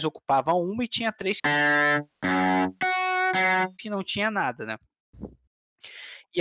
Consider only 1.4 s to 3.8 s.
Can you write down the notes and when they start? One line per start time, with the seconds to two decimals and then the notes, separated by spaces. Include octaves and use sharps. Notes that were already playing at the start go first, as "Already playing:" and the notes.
1.45 D3
2.24 F#2
2.82 F#4
3.35 F#3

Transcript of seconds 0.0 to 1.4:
ocupava uma e tinha três